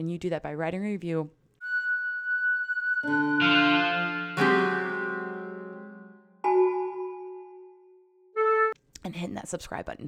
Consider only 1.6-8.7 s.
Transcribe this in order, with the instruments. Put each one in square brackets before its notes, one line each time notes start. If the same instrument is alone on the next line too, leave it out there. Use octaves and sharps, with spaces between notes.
[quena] F#6
F#6
[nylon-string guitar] D3 D4
[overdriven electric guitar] F3 [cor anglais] F5
[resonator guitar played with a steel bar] F#3 G#3 C4 G4
[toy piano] F#4 G#5 A5 B5
[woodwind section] A4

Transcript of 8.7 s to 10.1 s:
and hitting that subscribe button.